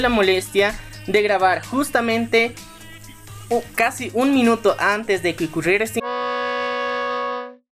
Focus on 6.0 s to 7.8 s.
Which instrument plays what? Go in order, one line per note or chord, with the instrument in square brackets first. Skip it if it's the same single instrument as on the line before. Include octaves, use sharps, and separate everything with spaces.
[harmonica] B3 C#5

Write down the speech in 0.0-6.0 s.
la molestia de grabar justamente casi un minuto antes de que ocurriera esta